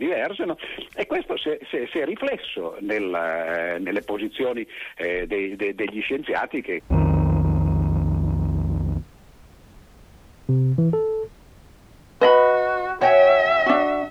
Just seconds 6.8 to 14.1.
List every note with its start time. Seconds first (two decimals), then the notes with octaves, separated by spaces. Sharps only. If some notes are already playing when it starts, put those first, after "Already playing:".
6.90 B1 F2 D#3
10.49 C3
10.78 E3
10.93 A4
12.21 F#4 B4 D#5 B5
13.01 F#4 C#5 E5 G5 G#5
13.66 D4 F#4